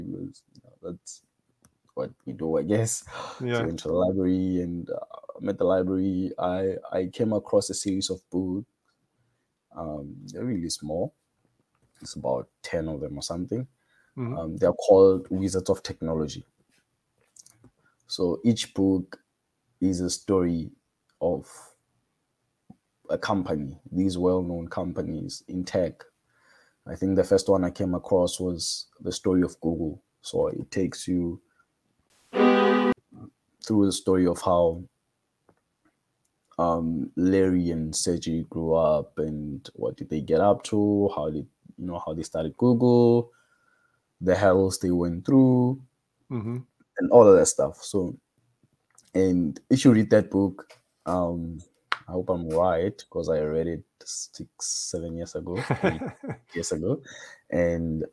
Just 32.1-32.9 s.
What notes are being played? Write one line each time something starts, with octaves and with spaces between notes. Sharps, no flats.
G#3 B3 G4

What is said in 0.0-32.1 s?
Was you know, that's what we do, I guess. Yeah. So went to the library and uh, at the library, I I came across a series of books. Um, they're really small. It's about ten of them or something. Mm-hmm. Um, they're called Wizards of Technology. So each book is a story of a company, these well-known companies in tech. I think the first one I came across was the story of Google. So it takes you